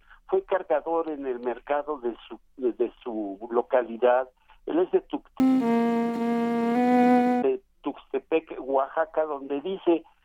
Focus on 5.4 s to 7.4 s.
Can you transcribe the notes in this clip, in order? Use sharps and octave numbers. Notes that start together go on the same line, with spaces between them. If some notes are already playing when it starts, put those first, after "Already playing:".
Already playing: C4
A#3
A#3
B3